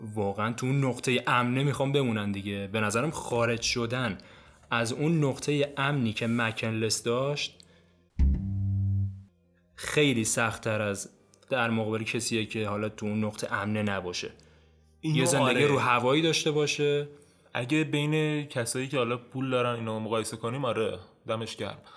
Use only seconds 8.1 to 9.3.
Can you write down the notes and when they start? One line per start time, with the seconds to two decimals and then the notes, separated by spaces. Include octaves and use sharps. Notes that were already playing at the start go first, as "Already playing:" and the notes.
8.19 C#2 G3
8.34 G2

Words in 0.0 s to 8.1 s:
واقعا تو اون نقطه امنه می‌خوام بمونن دیگه. به نظرم خارج شدن از اون نقطه امنی که مکنلس داشت